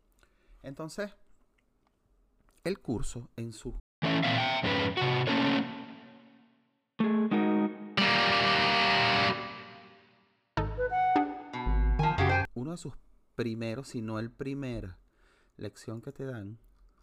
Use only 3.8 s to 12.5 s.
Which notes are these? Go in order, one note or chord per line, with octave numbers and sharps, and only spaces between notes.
E3 A3 C#4 E5
A#2 C4 E5 F5
E5 G5
F2 G#2 G#3 C#4 F#4 B4
C3 F#4
A3 A#3 C#4 A4 A#4 C#5
A3 G#4
G#3 D#4 F#4 A#4
G3 A#3
G#1 D#4 A4
B4
F#5
D4 G4 G#4
B2
G#1
D#3 F3 G#5
F#2 C#3 F#4 G4
C5 G5 G#5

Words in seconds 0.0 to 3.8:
Entonces, el curso, en su,